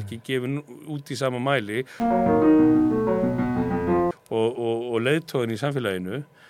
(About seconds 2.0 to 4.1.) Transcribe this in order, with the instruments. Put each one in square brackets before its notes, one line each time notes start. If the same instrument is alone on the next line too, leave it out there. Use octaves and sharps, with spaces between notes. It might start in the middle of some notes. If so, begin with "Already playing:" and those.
Already playing: [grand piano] A#3
F#3
D#3
D#4
B2
B2
A3
F#3
B2
B2
F2
F2
F3